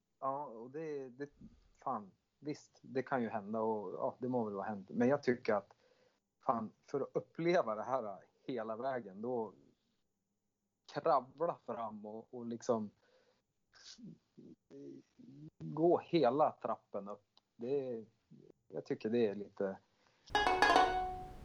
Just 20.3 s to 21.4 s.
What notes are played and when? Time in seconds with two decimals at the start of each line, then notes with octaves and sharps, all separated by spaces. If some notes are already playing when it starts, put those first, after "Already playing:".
20.35 G#4
20.47 F#4
20.62 G#4
20.70 F4
20.76 F#4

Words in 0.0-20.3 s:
Ja, och det, det, fan, visst, det kan ju hända och ja, det må väl vara hänt. Men jag tycker att, fan, för att uppleva det här hela vägen, då kravla fram och, och liksom gå hela trappen upp. Det, jag tycker det är lite,